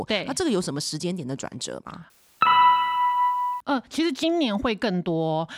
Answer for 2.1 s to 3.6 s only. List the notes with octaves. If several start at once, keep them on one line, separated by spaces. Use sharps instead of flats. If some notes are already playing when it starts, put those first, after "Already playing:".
B5 E6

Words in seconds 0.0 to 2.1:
对，那这个有什么时间点的转折吗？